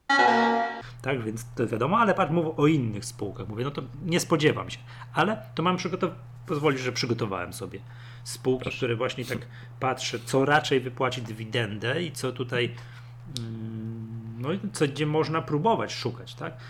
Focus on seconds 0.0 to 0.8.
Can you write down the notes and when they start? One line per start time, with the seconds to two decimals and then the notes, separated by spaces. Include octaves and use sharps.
0.10 C#4
0.19 B2
0.27 A#3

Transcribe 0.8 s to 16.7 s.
tak, więc to wiadomo, ale patrz, mówię o innych spółkach, mówię, no to nie spodziewam się, ale to mam przygotować, pozwolisz, że przygotowałem sobie spółki, Proszę. które właśnie tak patrzę, co raczej wypłaci dywidendę i co tutaj mm, no i co, gdzie można próbować szukać, tak?